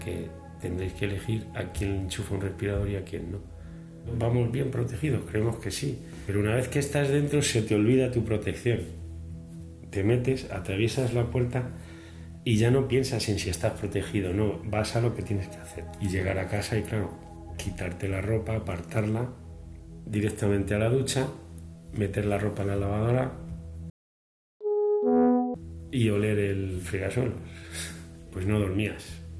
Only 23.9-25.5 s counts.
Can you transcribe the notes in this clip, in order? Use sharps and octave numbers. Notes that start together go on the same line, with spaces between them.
G#4
B3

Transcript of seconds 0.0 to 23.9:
que tendréis que elegir a quién enchufa un respirador y a quién no. Vamos bien protegidos, creemos que sí, pero una vez que estás dentro se te olvida tu protección. te metes, atraviesas la puerta y ya no piensas en si estás protegido, no, vas a lo que tienes que hacer. Y llegar a casa y claro, quitarte la ropa, apartarla directamente a la ducha, meter la ropa en la lavadora